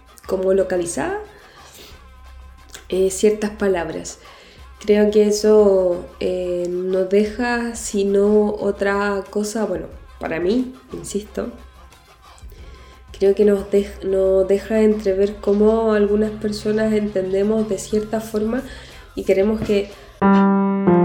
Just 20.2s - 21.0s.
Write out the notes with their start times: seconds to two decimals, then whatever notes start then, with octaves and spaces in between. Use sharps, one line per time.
20.22 G3
20.87 F3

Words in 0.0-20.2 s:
como localizada eh, ciertas palabras. Creo que eso eh, no deja sino otra cosa, bueno, para mí, insisto, creo que nos, nos deja entrever cómo algunas personas entendemos de cierta forma y queremos que